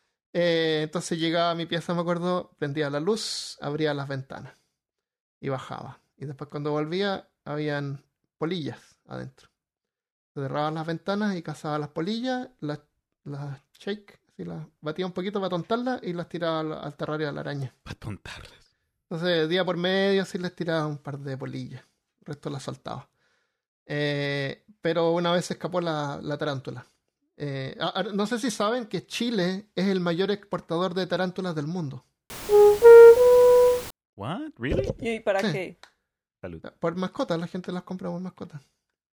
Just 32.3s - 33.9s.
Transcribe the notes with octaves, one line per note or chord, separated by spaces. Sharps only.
G#4
A#4
B4